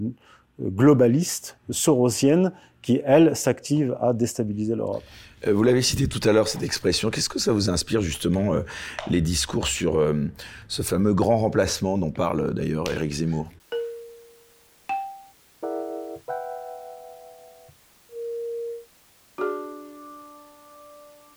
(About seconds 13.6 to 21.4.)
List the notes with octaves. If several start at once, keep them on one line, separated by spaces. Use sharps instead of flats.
A#4
G5
E4 G#4 A#4 D5 E5 F#5
B4 E5 F#5 G5
A#4
D4 F#4 G#4